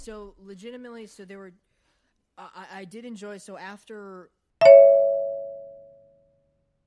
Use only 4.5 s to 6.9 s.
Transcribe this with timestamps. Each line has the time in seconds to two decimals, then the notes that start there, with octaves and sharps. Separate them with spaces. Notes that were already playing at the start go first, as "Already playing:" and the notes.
4.61 C#5 E5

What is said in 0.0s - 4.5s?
So legitimately, so there were. I, I did enjoy. So after